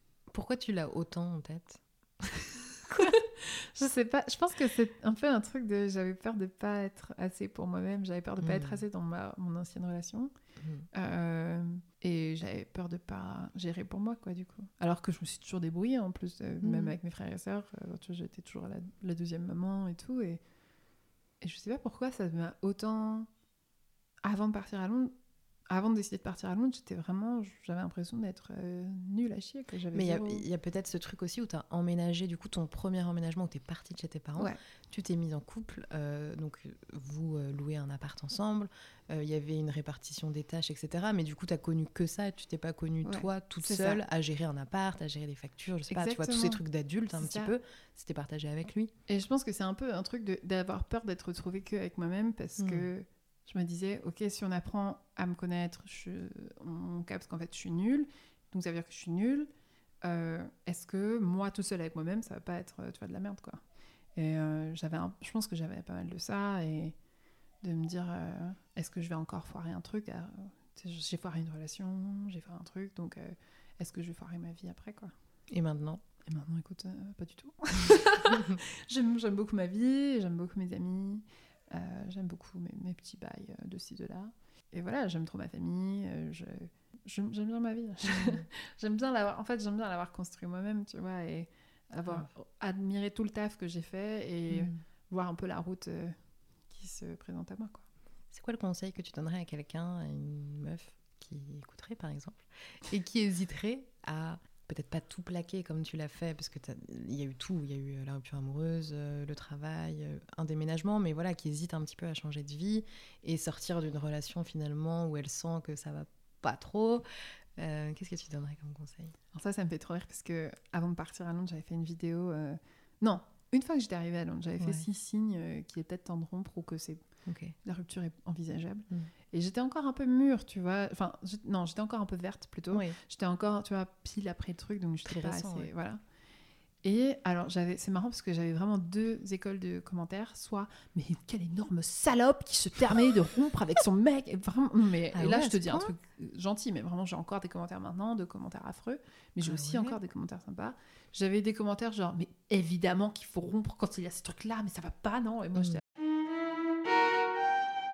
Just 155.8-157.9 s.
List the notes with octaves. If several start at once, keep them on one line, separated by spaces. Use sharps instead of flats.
D#4
E4
F#4 A#4
G5